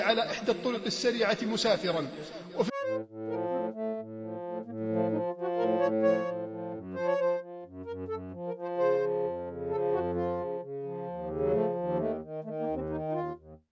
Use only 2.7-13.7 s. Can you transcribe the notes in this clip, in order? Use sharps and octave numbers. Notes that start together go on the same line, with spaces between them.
C#5
A2 C5
A2
F3 A#4
A2 C4
A2 A3
A2
F3
A2
A2 A#3
F#3
F3
A3
F3 D#4
F4
F3
F#4
A2 A#4
A2 C#5
F3 C#5
A2
F3
F#2
F3 C5
C#5
F3 C5
F3
F#2
F#2 A#4
F#2 A4
F3
A#4
F3
C5
C#3 C5
F3
F2
C#3
F3 A4
F2 F#4
F3 F4
C#3
C#3
F3
D#2
C#3
F#3
F3 A3
D#2
D#3 A3
D#3
D#3 A3
A#3
D#2
C4
D#3 D#4
D#4
D#2 F4
D#2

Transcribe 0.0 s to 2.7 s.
على إحدى الطرق السريعة مسافرا وفي